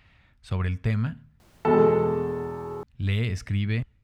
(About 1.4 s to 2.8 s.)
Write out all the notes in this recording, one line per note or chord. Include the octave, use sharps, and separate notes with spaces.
E2 B2 G#3 A4 A5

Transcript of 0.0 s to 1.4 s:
sobre el tema.